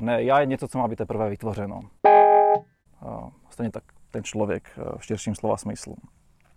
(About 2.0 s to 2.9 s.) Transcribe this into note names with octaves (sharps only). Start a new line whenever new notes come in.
G#4 D#5 G5 G#5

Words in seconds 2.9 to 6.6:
Uh, stejně tak ten člověk v širším slova smyslu.